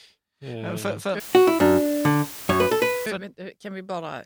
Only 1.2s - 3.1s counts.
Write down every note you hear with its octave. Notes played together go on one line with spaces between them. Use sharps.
F#4
E4
F#2 D4
D3
F#2 C#5
B4
A4
B4